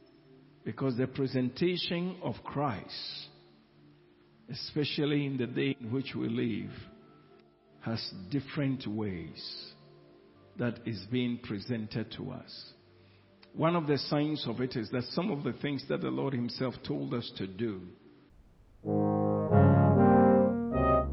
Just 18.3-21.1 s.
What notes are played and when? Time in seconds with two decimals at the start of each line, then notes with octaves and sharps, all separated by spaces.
18.86 G#2 D#3
19.49 G2 C#3 F3 G#3
19.95 G3 A#3 C4
20.72 C#2 C3 F#3 D#5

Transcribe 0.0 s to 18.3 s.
Because the presentation of Christ, especially in the day in which we live, has different ways that is being presented to us. One of the signs of it is that some of the things that the Lord Himself told us to do